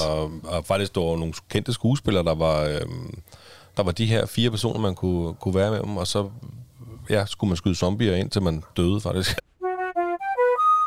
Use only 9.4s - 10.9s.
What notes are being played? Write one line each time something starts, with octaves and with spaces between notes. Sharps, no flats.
F#4
F#4
F4
G5
B4
D#6